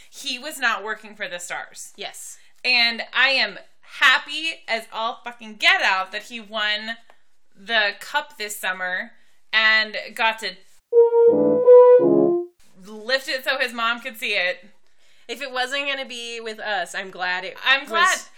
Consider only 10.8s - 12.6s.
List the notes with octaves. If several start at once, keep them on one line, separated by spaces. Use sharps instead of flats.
A#4
G#2 E3 A3 D4 B4
B4
C#3 E3 G#3 C#4 F4